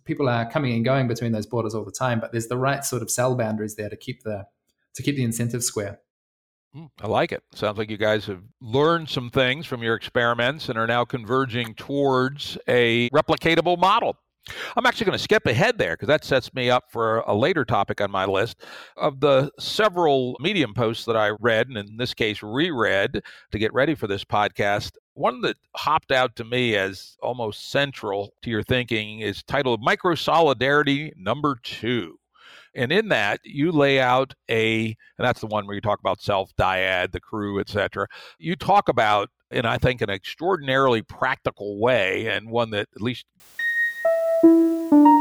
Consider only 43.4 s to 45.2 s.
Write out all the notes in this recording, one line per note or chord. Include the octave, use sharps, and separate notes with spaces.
A#6
E5
E4
D4
A#5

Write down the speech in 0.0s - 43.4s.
People are coming and going between those borders all the time, but there's the right sort of cell boundaries there to keep the to keep the incentive square. Hmm, I like it. Sounds like you guys have learned some things from your experiments and are now converging towards a replicatable model. I'm actually going to skip ahead there because that sets me up for a later topic on my list. Of the several Medium posts that I read, and in this case, reread to get ready for this podcast, one that hopped out to me as almost central to your thinking is titled Micro Solidarity Number Two. And in that, you lay out a, and that's the one where you talk about self, dyad, the crew, etc. You talk about in I think an extraordinarily practical way, and one that at least